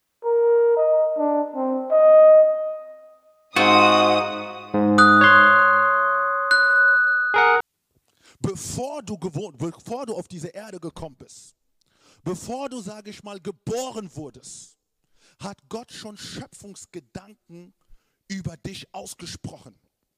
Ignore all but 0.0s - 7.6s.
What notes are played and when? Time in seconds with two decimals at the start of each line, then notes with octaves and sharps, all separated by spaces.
0.24 A#4
0.77 D#5
1.18 D4
1.56 C4
1.91 D#5
3.56 G#2 C4 F4 F#4 D#6
4.74 G#2
4.98 D#6 F#6
5.21 C#5 C6
6.51 F#6
7.34 G#4 A#4 F#5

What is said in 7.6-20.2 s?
bevor du gewohnt, bevor du auf diese Erde gekommen bist, bevor du, sage ich mal, geboren wurdest, hat Gott schon Schöpfungsgedanken über dich ausgesprochen.